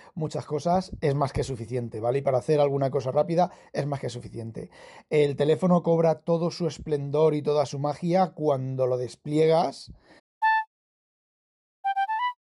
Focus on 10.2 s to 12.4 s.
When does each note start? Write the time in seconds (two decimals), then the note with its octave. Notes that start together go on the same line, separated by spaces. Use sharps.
10.42 A5
11.84 G5
11.96 G5
12.08 A5
12.19 B5